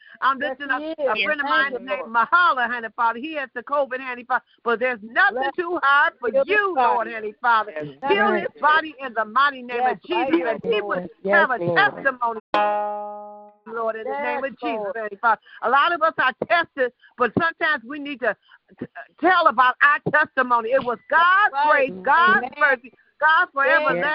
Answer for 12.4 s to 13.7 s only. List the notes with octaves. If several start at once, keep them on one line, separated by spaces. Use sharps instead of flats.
G#3